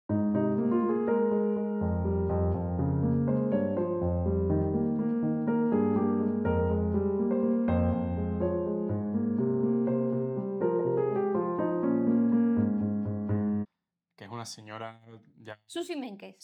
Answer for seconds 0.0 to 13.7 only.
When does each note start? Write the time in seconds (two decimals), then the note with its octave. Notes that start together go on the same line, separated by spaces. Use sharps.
0.09 G#2 D#4
0.34 C3 D#4
0.58 A#3
0.71 F4
0.83 A#3
0.89 G#4
1.07 G#3 A#4
1.31 G#3
1.56 G#3
1.81 F2
2.05 G3
2.29 F2
2.54 F2
2.79 C#3
3.03 A#3
3.27 G#3 C5
3.52 G2 C#5
3.77 F3 C5
4.01 F2
4.26 G3
4.50 D#3
4.74 A#3
4.99 A#3
5.23 D#3
5.47 A#3 A#4
5.72 G2 G#4
5.96 A#3 G4
6.20 G#3
6.45 F2 A#4
6.70 G#3
6.94 G3
7.19 A#3
7.31 C5
7.43 A#3
7.68 F2 C5
7.92 F2
8.17 G#3
8.40 F3 C#5
8.66 G#3
8.89 G#2
9.14 A#3
9.38 C3
9.63 A#3
9.87 C3 C5
10.12 C3
10.36 G3
10.61 F3 A#4
10.79 A#4
10.85 C3
10.97 G#4
11.10 G#3
11.15 G4
11.34 F3 F4
11.58 F3 D#4
11.83 A#2 C#4
12.07 A#3
12.32 A#3
12.57 G#2
12.80 G#2
13.05 G#2
13.29 G#2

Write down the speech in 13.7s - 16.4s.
que es una señora ya... Susi Menkes.